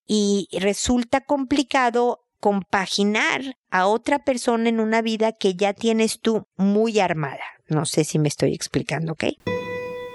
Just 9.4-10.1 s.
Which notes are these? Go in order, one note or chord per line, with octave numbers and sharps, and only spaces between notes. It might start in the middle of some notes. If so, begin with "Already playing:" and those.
B4